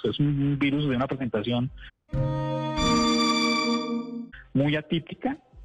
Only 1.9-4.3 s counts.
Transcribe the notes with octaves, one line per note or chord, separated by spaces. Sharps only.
C#3 A#3 D#4 C5
E3 A#3 C4 D6 D7